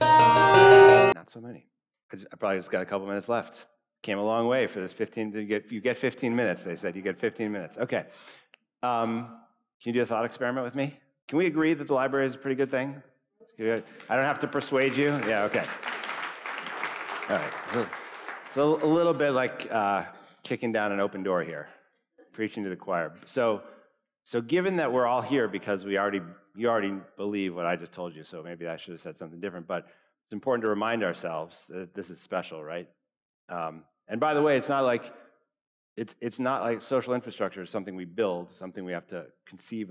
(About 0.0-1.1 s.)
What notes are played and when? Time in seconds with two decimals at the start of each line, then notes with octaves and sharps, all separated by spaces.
0.01 D#4
0.19 A#3
0.37 G4
0.54 F#3
0.71 D#4
0.89 A#3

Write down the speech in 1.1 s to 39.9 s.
Not so many. I, just, I probably just got a couple minutes left. Came a long way for this 15. You get, you get 15 minutes, they said. You get 15 minutes. Okay. Um, can you do a thought experiment with me? Can we agree that the library is a pretty good thing? I don't have to persuade you? Yeah, okay. All right. So, so a little bit like uh, kicking down an open door here, preaching to the choir. So, so given that we're all here because we already, you already believe what I just told you, so maybe I should have said something different, but it's important to remind ourselves that this is special, right? Um, and by the way, it's not like it's, it's not like social infrastructure is something we build, something we have to conceive